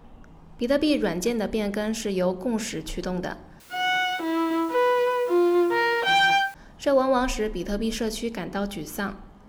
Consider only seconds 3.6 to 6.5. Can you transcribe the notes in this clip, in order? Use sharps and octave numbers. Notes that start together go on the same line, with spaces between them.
F#5
E4
B4
F4
A#4
G5